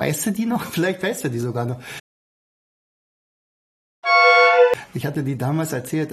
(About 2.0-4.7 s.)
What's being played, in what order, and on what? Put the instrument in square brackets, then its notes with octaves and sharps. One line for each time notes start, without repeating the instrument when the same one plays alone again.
[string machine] B4 A5 [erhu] F5 [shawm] C#6